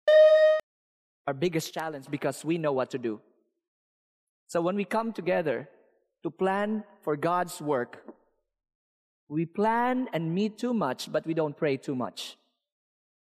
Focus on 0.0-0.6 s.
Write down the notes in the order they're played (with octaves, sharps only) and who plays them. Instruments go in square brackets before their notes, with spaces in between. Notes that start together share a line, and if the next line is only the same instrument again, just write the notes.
[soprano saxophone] D#5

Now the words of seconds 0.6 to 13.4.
our biggest challenge because we know what to do. So when we come together to plan for God's work, we plan and meet too much, but we don't pray too much.